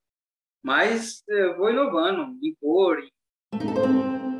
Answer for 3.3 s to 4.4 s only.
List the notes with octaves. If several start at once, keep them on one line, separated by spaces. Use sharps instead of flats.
A3
D#4
A4
C5
C4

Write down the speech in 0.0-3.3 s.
Mas eu vou inovando em cor, em